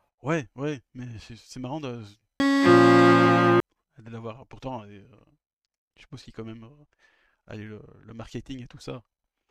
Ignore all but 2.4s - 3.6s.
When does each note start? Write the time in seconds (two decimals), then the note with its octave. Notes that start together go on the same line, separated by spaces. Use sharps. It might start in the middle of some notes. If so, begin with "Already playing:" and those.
Already playing: C#4
2.64 A#2 F3